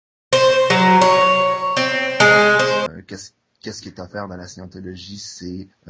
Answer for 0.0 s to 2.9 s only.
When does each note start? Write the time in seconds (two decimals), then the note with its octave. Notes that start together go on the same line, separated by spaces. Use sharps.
0.33 C5
0.70 F#3
1.01 C#5
1.77 C4
2.20 G#3
2.59 C5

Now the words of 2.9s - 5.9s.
qu'est-ce qu'est-ce qui est offert dans la scientologie, c'est